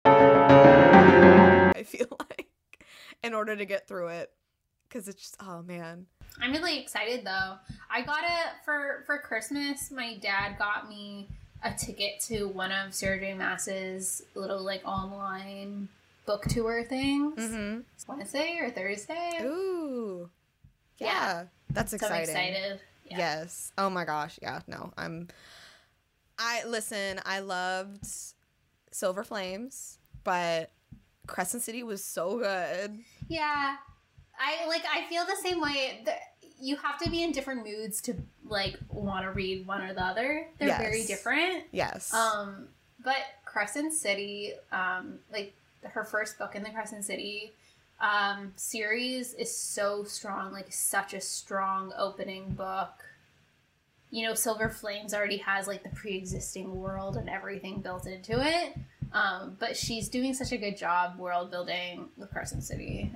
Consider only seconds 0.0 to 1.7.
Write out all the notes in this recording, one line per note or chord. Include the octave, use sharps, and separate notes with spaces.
C#3 A4
C#3
C#3
C#3
D#2
F3
F#2 G4
F3
F#2
F#2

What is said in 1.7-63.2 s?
I feel like in order to get through it, because it's just oh man. I'm really excited though. I got it for for Christmas. My dad got me a ticket to one of Sarah J. Maas's little like online book tour things. Mm-hmm. Wednesday or Thursday. Ooh, yeah, Yeah. that's so exciting. excited. Yeah. Yes. Oh my gosh. Yeah. No. I'm. I listen. I loved Silver Flames, but Crescent City was so good. Yeah. I like I feel the same way. The- You have to be in different moods to like want to read one or the other. They're Yes. very different. Yes. Um but Crescent City um like her first book in the Crescent City um series is so strong, like such a strong opening book. You know, Silver Flames already has like the pre-existing world and everything built into it. Um, but she's doing such a good job world building with Crescent City.